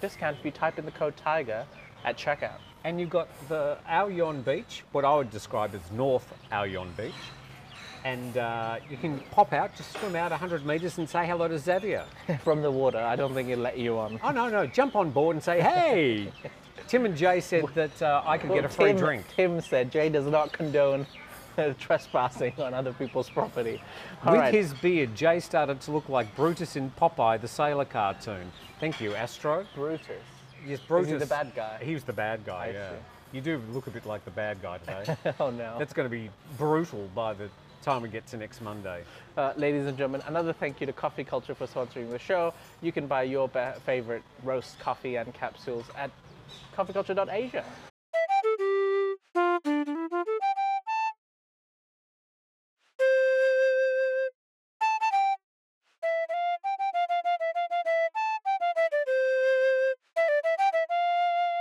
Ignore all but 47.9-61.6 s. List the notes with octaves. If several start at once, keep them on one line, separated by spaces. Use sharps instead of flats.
E5
G5
A4
G4
F4
D4
D4
E4
F4
A4
G5
G5
A5
C5
A5
A5
G5
E5
E5
F5
G5
G5
F5
F5
F5
E5
F5
F5
E5
A5
G5
F5
E5
D5
C5
E5
D5
E5
G5
E5
F5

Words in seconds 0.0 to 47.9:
discount if you type in the code TIGER at checkout. And you've got the Ao Yon Beach, what I would describe as North Ao Yon Beach. And uh, you can pop out, just swim out 100 metres and say hello to Xavier. From the water, I don't think he'll let you on. Oh, no, no, jump on board and say, hey! Tim and Jay said that uh, I could get a free Tim, drink. Tim said Jay does not condone trespassing on other people's property. All With right. his beard, Jay started to look like Brutus in Popeye, the sailor cartoon. Thank you, Astro. Brutus. Yes, Brutus. the bad guy? He was the bad guy, I yeah. see. You do look a bit like the bad guy today. Oh no. That's going to be brutal by the time we get to next Monday. Uh, ladies and gentlemen, another thank you to Coffee Culture for sponsoring the show. You can buy your favorite roast coffee and capsules at coffeeculture.asia.